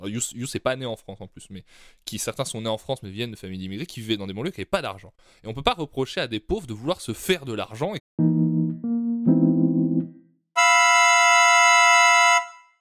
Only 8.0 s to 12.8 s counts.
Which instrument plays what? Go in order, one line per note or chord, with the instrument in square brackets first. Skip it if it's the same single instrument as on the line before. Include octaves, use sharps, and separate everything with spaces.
[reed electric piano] E3 A#3 D#4
A#3
E3 G#3 B3 C4 D#4 E4
[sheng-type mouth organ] F5 B5 E6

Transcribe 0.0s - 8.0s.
Alors, n'est pas né en France en plus, mais qui certains sont nés en France mais viennent de familles d'immigrés, qui vivaient dans des banlieues qui n'avaient pas d'argent. Et on peut pas reprocher à des pauvres de vouloir se faire de l'argent et